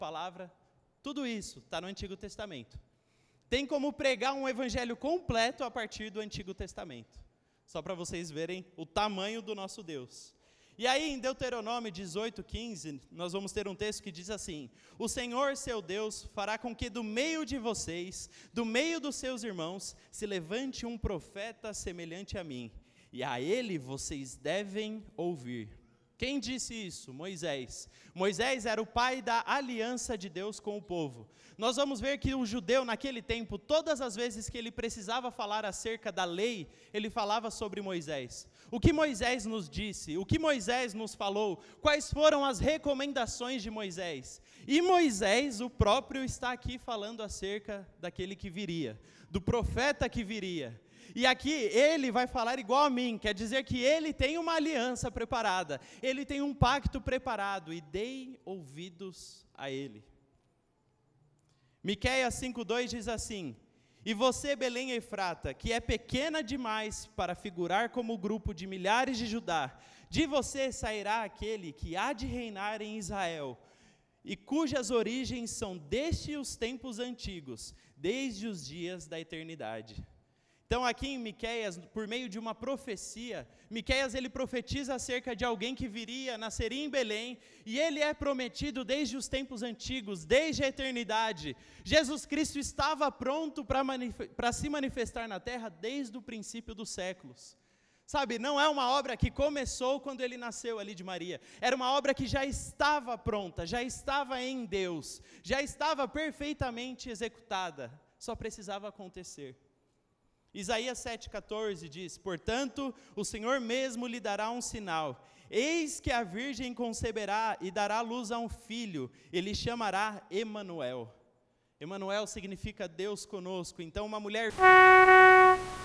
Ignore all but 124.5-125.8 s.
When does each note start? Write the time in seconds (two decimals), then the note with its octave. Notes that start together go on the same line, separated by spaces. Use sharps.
124.61 F#4
125.06 F#4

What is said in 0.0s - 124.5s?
palavra. Tudo isso está no Antigo Testamento. Tem como pregar um evangelho completo a partir do Antigo Testamento. Só para vocês verem o tamanho do nosso Deus. E aí, em Deuteronômio 18, 15, nós vamos ter um texto que diz assim: O Senhor seu Deus fará com que do meio de vocês, do meio dos seus irmãos, se levante um profeta semelhante a mim, e a ele vocês devem ouvir. Quem disse isso? Moisés. Moisés era o pai da aliança de Deus com o povo. Nós vamos ver que o judeu, naquele tempo, todas as vezes que ele precisava falar acerca da lei, ele falava sobre Moisés. O que Moisés nos disse? O que Moisés nos falou? Quais foram as recomendações de Moisés? E Moisés, o próprio, está aqui falando acerca daquele que viria, do profeta que viria. E aqui ele vai falar igual a mim, quer dizer que ele tem uma aliança preparada, ele tem um pacto preparado, e dei ouvidos a ele. Miqueias 5:2 diz assim: E você, Belém Efrata, que é pequena demais para figurar como grupo de milhares de Judá, de você sairá aquele que há de reinar em Israel, e cujas origens são desde os tempos antigos, desde os dias da eternidade. Então aqui em Miqueias, por meio de uma profecia, Miqueias ele profetiza acerca de alguém que viria, nasceria em Belém, e ele é prometido desde os tempos antigos, desde a eternidade. Jesus Cristo estava pronto para se manifestar na terra desde o princípio dos séculos. Sabe, não é uma obra que começou quando ele nasceu ali de Maria. Era uma obra que já estava pronta, já estava em Deus, já estava perfeitamente executada, só precisava acontecer. Isaías 7,14 diz: Portanto, o Senhor mesmo lhe dará um sinal. Eis que a virgem conceberá e dará luz a um filho, ele chamará Emanuel. Emanuel significa Deus conosco. Então, uma mulher